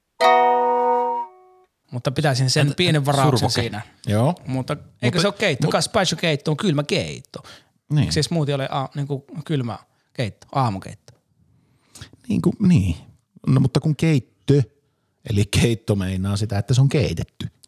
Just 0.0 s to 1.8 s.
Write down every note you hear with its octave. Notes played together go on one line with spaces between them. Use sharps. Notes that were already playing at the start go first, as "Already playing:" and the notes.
B3 F#4 D#5 E5 F#5 A#5 D#6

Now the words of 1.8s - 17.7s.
mutta pitäisin sen pienen varauksen survoke. siinä. Joo. Mutta eikö se ole keitto? Gazpacho keitto on kylmä keitto. Niin. Se smoothie ole a, niin kuin kylmä keitto, aamukeitto? Niin, kuin, niin. No, mutta kun keittö, eli keitto meinaa sitä, että se on keitetty.